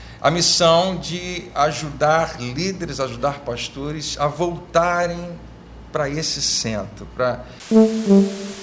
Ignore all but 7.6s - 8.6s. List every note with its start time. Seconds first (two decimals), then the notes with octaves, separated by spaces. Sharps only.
7.72 A3
8.07 G3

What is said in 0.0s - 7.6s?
a missão de ajudar líderes, ajudar pastores a voltarem para esse centro, para,